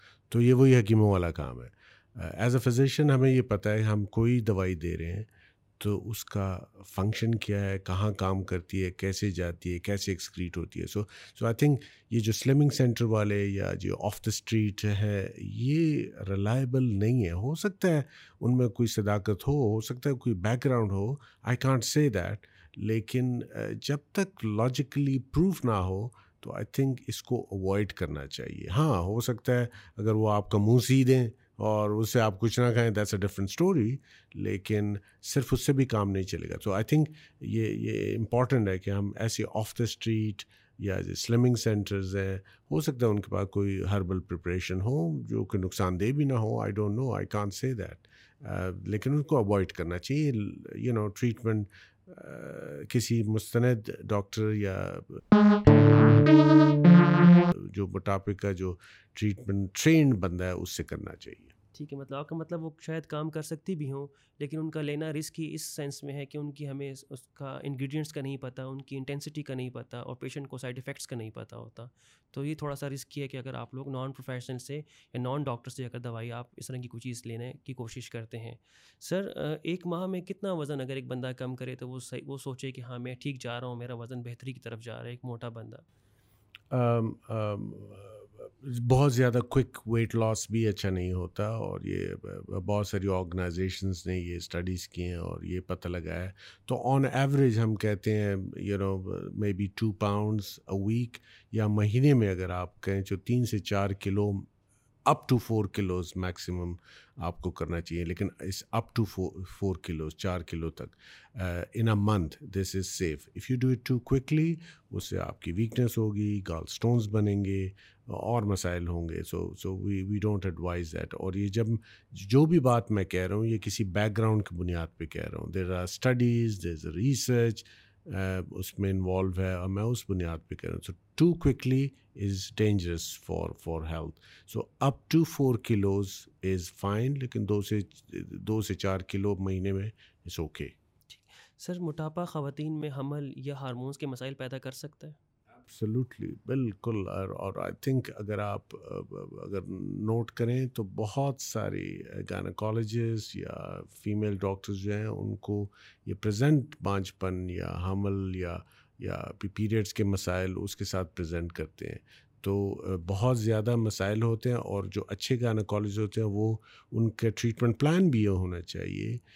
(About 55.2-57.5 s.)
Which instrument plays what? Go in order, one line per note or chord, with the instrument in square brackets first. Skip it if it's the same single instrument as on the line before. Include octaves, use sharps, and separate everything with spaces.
[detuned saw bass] G#3
[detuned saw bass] A2 [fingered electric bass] D3
[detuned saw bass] D#4
F3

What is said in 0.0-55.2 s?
تو یہ وہی حکیموں والا کام ہے۔ ایز اے فزیشین ہمیں یہ پتہ ہے، ہم کوئی دوائی دے رہے ہیں تو اس کا فنکشن کیا ہے، کہاں کام کرتی ہے، کیسے جاتی ہے، کیسے ایکسکریٹ ہوتی ہے۔ سو سو آئی تھنک یہ جو سلمنگ سینٹر والے یا جو آف دا اسٹریٹ ہے، یہ ریلائبل نہیں ہے۔ ہو سکتا ہے ان میں کوئی صداقت ہو ہو سکتا ہے کوئی بیک گراؤنڈ ہو۔ آئی کانٹ سے دیٹ لیکن جب تک لاجیکلی پروف نہ ہو تو آئی تھنک اس کو اوائڈ کرنا چاہیے۔ ہاں ہو سکتا ہے اگر وہ آپ کا منہ سی دیں اور اس سے آپ کچھ نہ کھائیں دیٹس اے ڈفرنٹ اسٹوری لیکن صرف اس سے بھی کام نہیں چلے گا۔ تو آئی تھنک یہ یہ امپورٹنٹ ہے کہ ہم ایسی آف دا اسٹریٹ یا سلمنگ سینٹرز ہیں۔ ہو سکتا ہے ان کے پاس کوئی ہربل پریپریشن ہو جو کہ نقصان دہ بھی نہ ہو۔ آئی ڈونٹ نو آئی کان سے دیٹ لیکن ان کو اوائڈ کرنا چاہیے۔ یو نو ٹریٹمنٹ کسی مستند ڈاکٹر یا